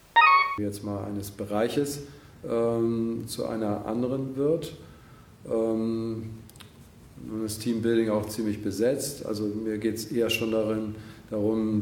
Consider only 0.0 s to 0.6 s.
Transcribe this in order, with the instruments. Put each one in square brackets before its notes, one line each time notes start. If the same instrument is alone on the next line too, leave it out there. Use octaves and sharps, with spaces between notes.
[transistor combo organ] A#5
D#6
C#6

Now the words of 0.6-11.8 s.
wir jetzt mal eines Bereiches, ähm, zu einer anderen wird. Ähm, nun ist Teambuilding auch ziemlich besetzt. Also mir geht es eher schon darin, darum,